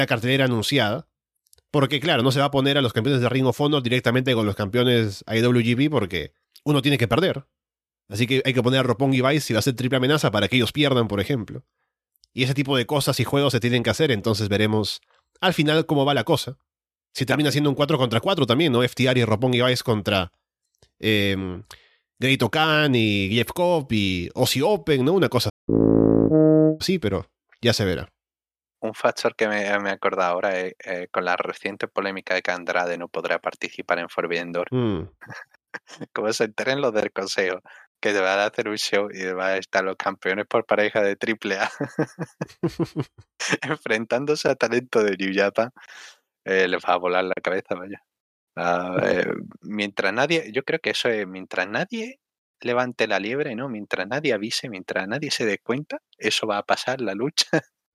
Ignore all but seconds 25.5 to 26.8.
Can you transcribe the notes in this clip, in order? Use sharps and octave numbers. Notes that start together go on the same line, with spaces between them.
A1
D#3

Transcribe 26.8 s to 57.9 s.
así, pero ya se verá un factor que me, me acuerdo ahora es eh, con la reciente polémica de que Andrade no podrá participar en Forbidden Door. Mm. Como se enteren los del consejo, que te van a hacer un show y van a estar los campeones por pareja de AAA enfrentándose a talento de New Japan, eh, les va a volar la cabeza, vaya. Ah, eh, mientras nadie, yo creo que eso es, mientras nadie levante la liebre, ¿no? Mientras nadie avise, mientras nadie se dé cuenta, eso va a pasar la lucha